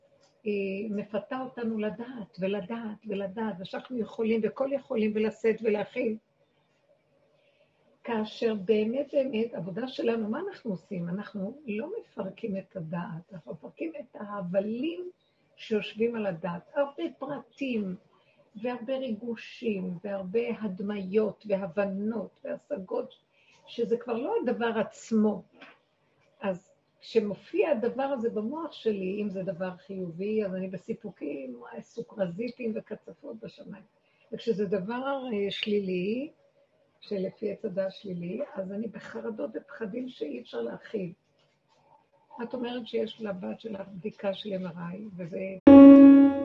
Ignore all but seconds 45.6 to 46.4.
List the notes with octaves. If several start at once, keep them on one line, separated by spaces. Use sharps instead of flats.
C#4